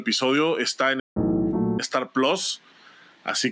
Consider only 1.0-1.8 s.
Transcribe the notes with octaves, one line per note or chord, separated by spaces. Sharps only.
B1 A2 E3
A#2 F#3 A3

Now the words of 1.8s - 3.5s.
Star Plus. Así